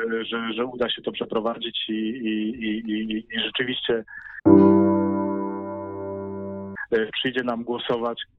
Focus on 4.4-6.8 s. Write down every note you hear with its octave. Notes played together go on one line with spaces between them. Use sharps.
G2 E3 G3